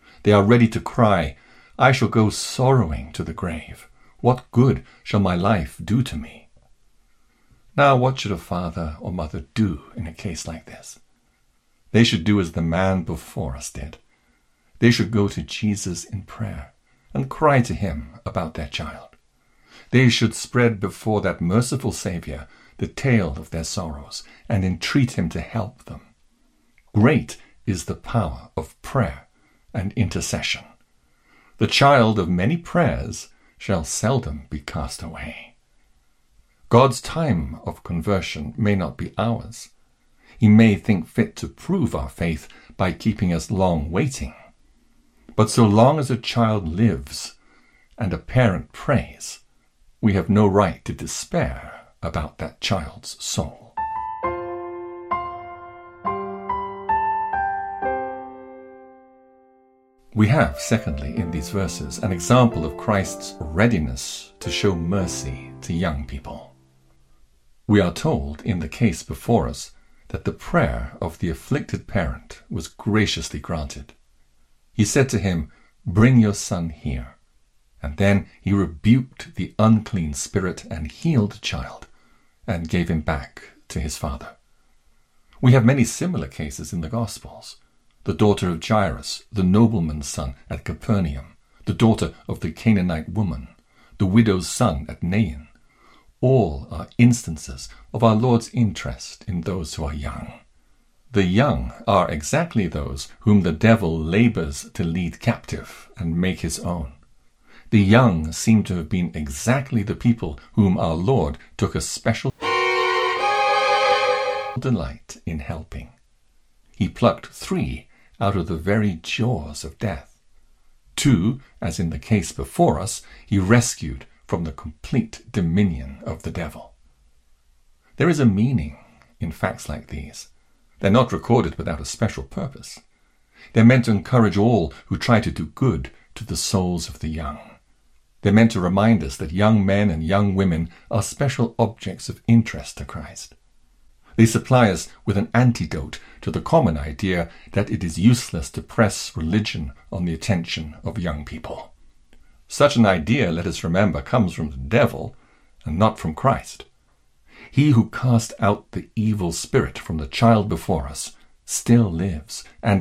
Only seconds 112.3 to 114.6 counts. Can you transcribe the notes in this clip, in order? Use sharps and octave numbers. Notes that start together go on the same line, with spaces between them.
F#4 A#4 B4 G5 A#5 C6
G#4 C5 C#5 D#5 G5 G#5